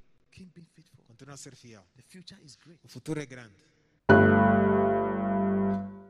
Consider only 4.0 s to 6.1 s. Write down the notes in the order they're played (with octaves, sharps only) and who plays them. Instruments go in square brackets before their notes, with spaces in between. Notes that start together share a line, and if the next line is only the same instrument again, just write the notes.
[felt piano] G1 G2 A3 F#6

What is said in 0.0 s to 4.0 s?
Keep being faithful. Continua a ser fiel. The future is great. O futuro é grande.